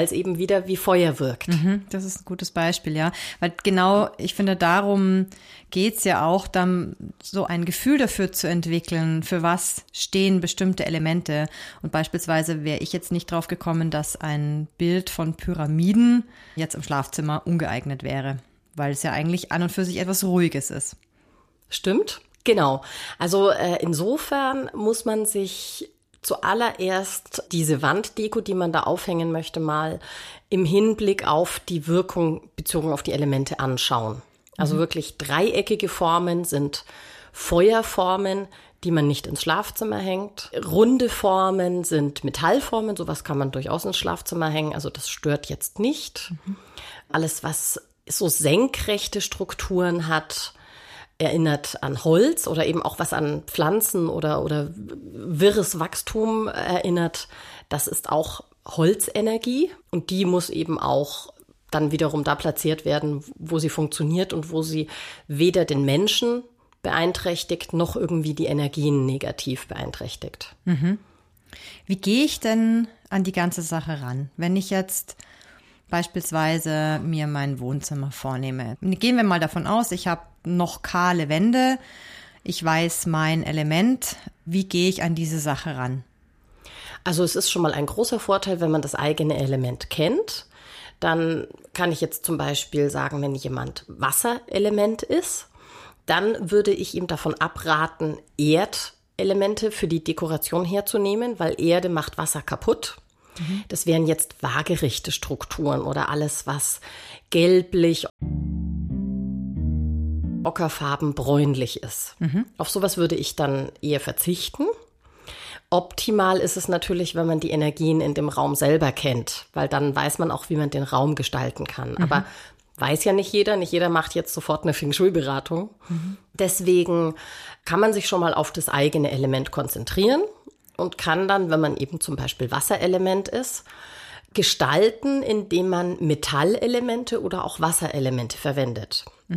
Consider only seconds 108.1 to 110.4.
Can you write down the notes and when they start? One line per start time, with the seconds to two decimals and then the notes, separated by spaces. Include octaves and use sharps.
108.22 D2 D3 F3
108.89 C2 C3 G3
109.56 D#2 D#3 A#3
110.23 F3 A#3 D4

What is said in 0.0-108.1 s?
es eben wieder wie Feuer wirkt. Mhm, das ist ein gutes Beispiel, ja. Weil genau, ich finde, darum geht's ja auch, dann so ein Gefühl dafür zu entwickeln, für was stehen bestimmte Elemente. Und beispielsweise wäre ich jetzt nicht drauf gekommen, dass ein Bild von Pyramiden jetzt im Schlafzimmer ungeeignet wäre, weil es ja eigentlich an und für sich etwas Ruhiges ist. Stimmt. Genau. Also äh, insofern muss man sich zuallererst diese Wanddeko, die man da aufhängen möchte, mal im Hinblick auf die Wirkung bezogen auf die Elemente anschauen. Also mhm. wirklich dreieckige Formen sind Feuerformen, die man nicht ins Schlafzimmer hängt. Runde Formen sind Metallformen, sowas kann man durchaus ins Schlafzimmer hängen, also das stört jetzt nicht. Mhm. Alles, was so senkrechte Strukturen hat, erinnert an Holz oder eben auch was an Pflanzen oder, oder wirres Wachstum erinnert, das ist auch Holzenergie und die muss eben auch dann wiederum da platziert werden, wo sie funktioniert und wo sie weder den Menschen beeinträchtigt noch irgendwie die Energien negativ beeinträchtigt. Mhm. Wie gehe ich denn an die ganze Sache ran? Wenn ich jetzt beispielsweise mir mein Wohnzimmer vornehme. Gehen wir mal davon aus, ich habe noch kahle Wände, ich weiß mein Element, wie gehe ich an diese Sache ran? Also es ist schon mal ein großer Vorteil, wenn man das eigene Element kennt. Dann kann ich jetzt zum Beispiel sagen, wenn jemand Wasserelement ist, dann würde ich ihm davon abraten, Erdelemente für die Dekoration herzunehmen, weil Erde macht Wasser kaputt. Mhm. Das wären jetzt waagerechte Strukturen oder alles, was gelblich,